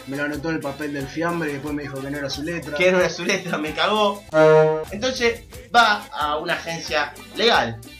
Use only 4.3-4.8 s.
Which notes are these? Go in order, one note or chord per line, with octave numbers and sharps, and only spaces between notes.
D#3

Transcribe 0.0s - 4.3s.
Me lo anotó en el papel del fiambre y después me dijo que no era su letra. que era una su letra, me cagó.